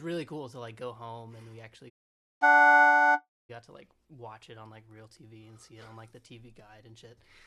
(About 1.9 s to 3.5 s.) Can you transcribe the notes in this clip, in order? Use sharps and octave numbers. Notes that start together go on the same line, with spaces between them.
D4 F#5